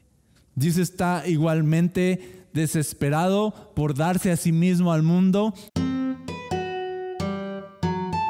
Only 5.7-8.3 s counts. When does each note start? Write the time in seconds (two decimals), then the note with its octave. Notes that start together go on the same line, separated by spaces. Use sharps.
5.76 C4
6.28 B4
6.51 F#4
7.20 G3
7.83 F#3
8.13 A5